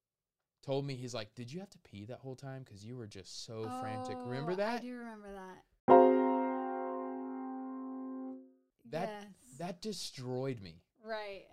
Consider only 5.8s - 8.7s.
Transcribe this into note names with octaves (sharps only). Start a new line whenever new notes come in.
C4 F#4 G#4 C5 F5 A#5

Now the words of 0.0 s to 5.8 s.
told me he's like, "Did you have to pee that whole time? Because you were just so frantic." Remember Oh, that? I do remember that.